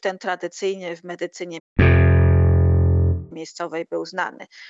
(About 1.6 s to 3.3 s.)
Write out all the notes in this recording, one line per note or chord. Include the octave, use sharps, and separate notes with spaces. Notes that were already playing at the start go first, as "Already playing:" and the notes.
F2 C3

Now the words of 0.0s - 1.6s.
ten tradycyjnie w medycynie